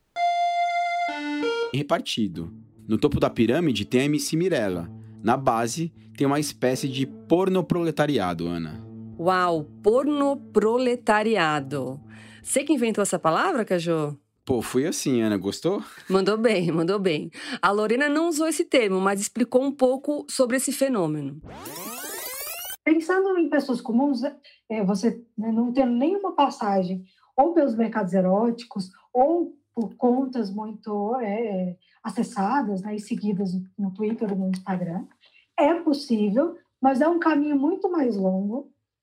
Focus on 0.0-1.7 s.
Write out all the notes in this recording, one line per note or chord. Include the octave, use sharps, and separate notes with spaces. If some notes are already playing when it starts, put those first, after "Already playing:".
F5
D4
A#4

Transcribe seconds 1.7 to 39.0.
repartido. No topo da pirâmide tem a MC Mirella. Na base tem uma espécie de pornoproletariado, Ana. Uau, pornoproletariado. Você que inventou essa palavra, Cajô? Pô, fui assim, Ana, gostou? Mandou bem, mandou bem. A Lorena não usou esse termo, mas explicou um pouco sobre esse fenômeno. Pensando em pessoas comuns, é, você né, não tendo nenhuma passagem ou pelos mercados eróticos ou por contas muito é, acessadas né, e seguidas no Twitter ou no Instagram, é possível, mas é um caminho muito mais longo